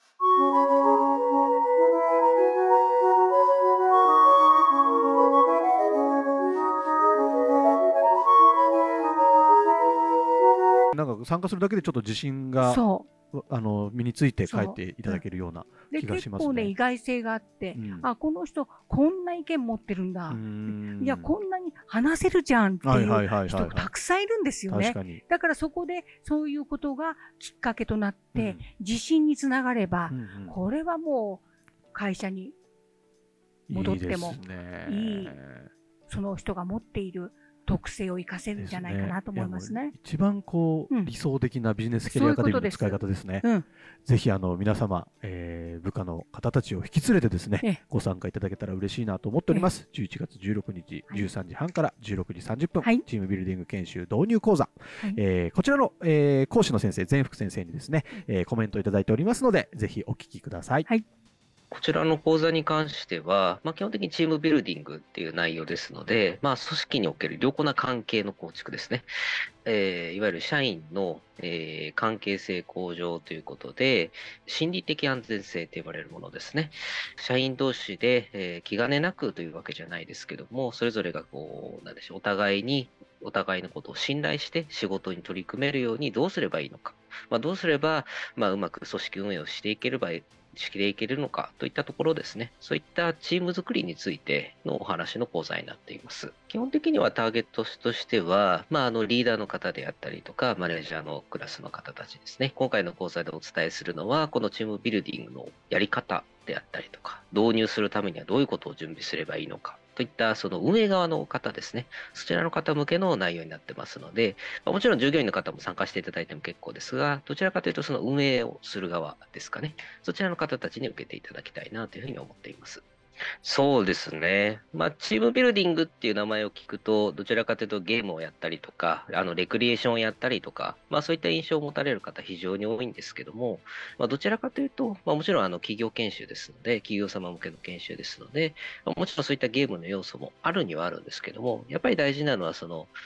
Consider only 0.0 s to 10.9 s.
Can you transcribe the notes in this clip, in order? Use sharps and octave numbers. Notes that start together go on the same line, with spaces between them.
F#4 C#6
C#4
C#5 B5
C#4 B5
G#4 A#5
C#4
B4
C#4
B4
B4
E4
E4
B4 G#5
B4 A#5
F#4 G#5
F#4
B4 A#5
B4
F#4
F#4
C#5 B5
C#5
F#4
F#4
A#4 C#6
D#4
C#5
D#4
E4
C#4
A#4
C#4
B4 B5
B4 C#6
E4 G#5
E4 F#5
G#4 D#5
C#4 D#5
C#5
C#4
F#4
D#4
C#5
D#4
G#4 D#5
C#4
B4
C#4
A#4 E5
F#4
C#5 G#5
A#5
F#4
B5
A#4 C#6
E4
C#5 B5
E4 G#5
A#4
D#4
C#5 A#5
D#4
G#4
E4
B4 A#5
E4
B4
B4
F#4
F#4
B4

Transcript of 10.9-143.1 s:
なんか参加するだけでちょっと自信が、そあの、身について帰っていただけるような。気がしますね結構ね、意外性があって、うんあ、この人、こんな意見持ってるんだ。いや、こんなに話せるじゃんってはいう人がたくさんいるんですよね。だからそこでそういうことがきっかけとなって、うん自信につながれば、うんうんこれはもう会社に戻っても。いいその人が持っている特性を活かせるんじゃないかなと思いますねいやもう。一番こう、うん理想的なビジネスキャリアアカデミーの使い方ですね。うん。ぜひあの皆様、えー部下の方たちを引き連れてですね、ええご参加いただけたら嬉しいなと思っております。11月16日はい13時半から16時30分、はいチームビルディング研修導入講座、はいえーこちらの、えー講師の先生、全福先生にですね、えーコメントいただいておりますので、ぜひお聞きください。はいこちらの講座に関しては、まあ、基本的にチームビルディングっていう内容ですので、まあ、組織における良好な関係の構築ですね。えー、いわゆる社員の、えー、関係性向上ということで、心理的安全性と呼ばれるものですね。社員同士で、えー、気兼ねなくというわけじゃないですけども、それぞれがこう、なんでしょう、お互いに、お互いのことを信頼して仕事に取り組めるようにどうすればいいのか。まあ、どうすれば、まあ、うまく組織運営をしていければしていけるのかといったところですね。そういったチーム作りについてのお話の講座になっています。基本的にはターゲットとしては、まあ、あの、リーダーの方であったりとか、マネージャーのクラスの方たちですね。今回の講座でお伝えするのは、このチームビルディングのやり方であったりとか、導入するためにはどういうことを準備すればいいのかといったその運営側の方ですね。そちらの方向けの内容になってますので、もちろん従業員の方も参加していただいても結構ですが、どちらかというとその運営をする側ですかね。そちらの方たちに受けていただきたいなというふうに思っています。そうですね。まあ、チームビルディングっていう名前を聞くと、どちらかというとゲームをやったりとか、あの、レクリエーションをやったりとか、まあ、そういった印象を持たれる方非常に多いんですけども、まあ、どちらかというと、まあ、もちろんあの、企業研修ですので、企業様向けの研修ですので、まあ、もちろんそういったゲームの要素もあるにはあるんですけども、やっぱり大事なのはその、